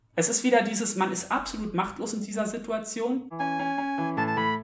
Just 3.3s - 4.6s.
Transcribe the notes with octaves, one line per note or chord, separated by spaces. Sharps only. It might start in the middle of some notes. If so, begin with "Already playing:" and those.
Already playing: E3
C#4 G#5
C#4
C#4
E3
A2 A5
A5
A2 B5